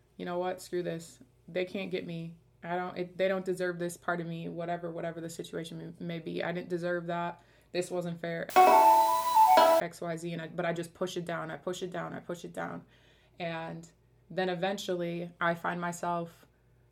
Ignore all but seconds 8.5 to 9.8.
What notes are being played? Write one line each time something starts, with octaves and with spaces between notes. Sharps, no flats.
F#4
E4 A5 B5
B5
B5
B5
A5
F#5
E4 E5